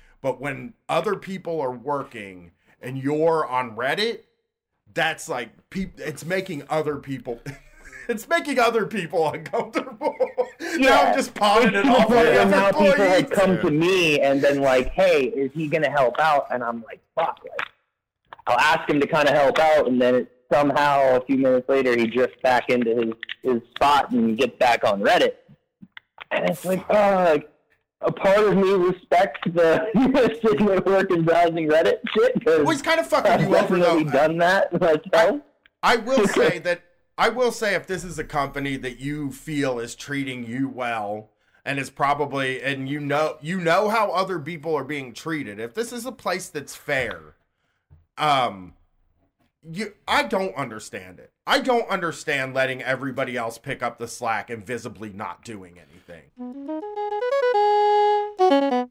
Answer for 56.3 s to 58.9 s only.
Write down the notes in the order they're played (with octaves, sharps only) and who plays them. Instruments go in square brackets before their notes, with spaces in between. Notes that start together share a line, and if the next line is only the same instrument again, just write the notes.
[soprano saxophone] B3
C#4
D#4
G#4
G#4
G#4
B4
C#5
B4
G#4
F#4
C#4
C#4
B3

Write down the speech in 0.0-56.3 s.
But when other people are working and you're on Reddit, that's like peop- it's making other people it's making other people uncomfortable. now I'm just pawning it off and now other people employees. come to me and been like, "Hey, is he going to help out?" And I'm like, "Fuck!" Like, I'll ask him to kind of help out, and then it, somehow a few minutes later he drifts back into his his spot and gets back on Reddit. And it's like, oh, like a part of me respects the sitting at work and browsing Reddit shit Well, he's kind of fucking you over though. done that myself. I will say that I will say if this is a company that you feel is treating you well and is probably and you know you know how other people are being treated. If this is a place that's fair, um you I don't understand it. I don't understand letting everybody else pick up the slack and visibly not doing anything.